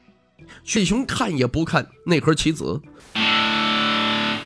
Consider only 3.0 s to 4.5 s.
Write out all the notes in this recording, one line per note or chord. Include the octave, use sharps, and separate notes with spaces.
A2 D3